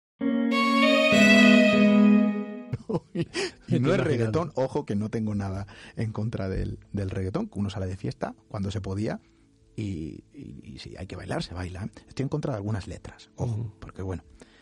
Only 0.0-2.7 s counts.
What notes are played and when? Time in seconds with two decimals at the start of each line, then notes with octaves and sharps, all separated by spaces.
0.21 A#3 C#4
0.51 C#5
0.82 D#5
1.12 G#3 B3 E5
1.42 D#5
1.73 G#3 B3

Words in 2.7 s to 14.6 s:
y no, es reggaetón, ojo que no tengo nada en contra del, del reggaetón, que uno sale de fiesta cuando se podía, y, y, si hay que bailar, se baila. Estoy en contra de algunas letras, ojo, porque bueno,